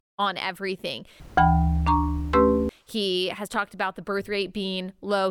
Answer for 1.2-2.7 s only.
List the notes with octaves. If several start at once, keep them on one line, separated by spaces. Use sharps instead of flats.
D2 E3 G5 B5
D4 A#5 C#6
A3 C#4 G4 B4 C6 E6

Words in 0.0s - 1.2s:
on everything.